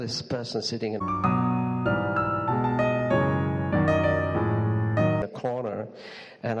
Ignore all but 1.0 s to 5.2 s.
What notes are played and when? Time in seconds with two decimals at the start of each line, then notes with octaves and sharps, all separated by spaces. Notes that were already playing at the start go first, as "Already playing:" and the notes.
Already playing: G2 F#3 C#6
1.08 D6
1.24 B2 F#3 D#6
1.86 G#2 E3 G3 F6
2.16 E6
2.48 B2 G#3 A5
2.64 A5
2.79 D#5
3.10 F#2 C#3 E3 G#3 C#5
3.72 F#2 D#3 F#3 D5
3.88 D#5
4.03 D5
4.34 A2 F3 G#3
4.97 D#3 F#3 D#5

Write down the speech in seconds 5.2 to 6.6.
a corner, and